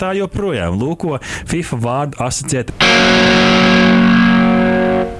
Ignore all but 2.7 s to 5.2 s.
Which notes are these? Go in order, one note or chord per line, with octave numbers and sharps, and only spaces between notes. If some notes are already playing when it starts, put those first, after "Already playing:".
F#3 A#3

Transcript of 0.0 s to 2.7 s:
tā joprojām lūko FIFA vārdu asociēt